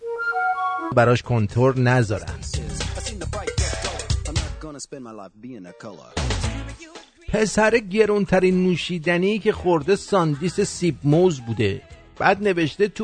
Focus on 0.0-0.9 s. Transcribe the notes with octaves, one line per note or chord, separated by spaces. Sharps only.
A#4
F6
F#5
C#6
E4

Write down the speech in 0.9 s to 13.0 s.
براش کنتور نذارن. پسر گرونترین نوشیدنی که خورده ساندیس سیب موز بوده. بعد نوشته تو